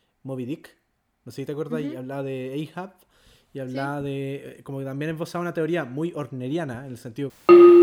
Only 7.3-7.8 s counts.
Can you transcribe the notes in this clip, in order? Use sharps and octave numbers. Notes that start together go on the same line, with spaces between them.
F4